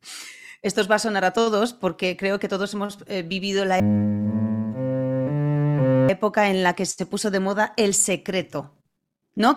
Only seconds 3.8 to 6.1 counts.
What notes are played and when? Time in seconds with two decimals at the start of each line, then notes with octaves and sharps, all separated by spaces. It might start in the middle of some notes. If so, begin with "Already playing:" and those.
Already playing: G#2
4.24 A2
4.76 C3
5.27 D3
5.78 C3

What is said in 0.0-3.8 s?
Esto os va a sonar a todos porque creo que todos hemos eh, vivido la